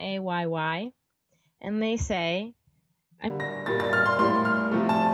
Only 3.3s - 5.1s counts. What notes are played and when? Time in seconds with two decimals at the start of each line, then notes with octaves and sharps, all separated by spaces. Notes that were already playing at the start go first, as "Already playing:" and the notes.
Already playing: D3 G3 A#3
3.40 A#6
3.66 A#2 G3 A#3 A6
3.80 A6
3.93 F6
4.06 C6
4.19 A2 G3 A#3 C6
4.45 F6
4.72 C3 F3 A3
4.89 A5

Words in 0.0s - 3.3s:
A Y Y. And they say, I